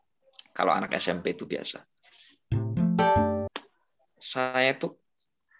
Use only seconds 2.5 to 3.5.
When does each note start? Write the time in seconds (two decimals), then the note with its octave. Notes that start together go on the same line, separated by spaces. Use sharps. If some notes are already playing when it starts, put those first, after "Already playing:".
2.52 A2 C3
2.77 F3 G#3 A3
2.99 G4 A4 D5
3.16 F#2 A3 D4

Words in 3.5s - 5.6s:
Saya tuh